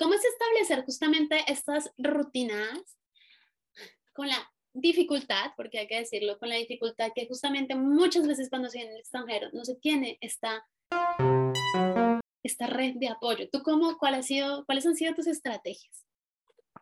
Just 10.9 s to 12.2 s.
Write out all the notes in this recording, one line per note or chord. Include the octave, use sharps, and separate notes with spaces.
F4
C3
B5
F#3
A#3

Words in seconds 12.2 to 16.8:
esta red de apoyo? ¿Tú cómo, cuál ha sido, cuáles han sido tus estrategias?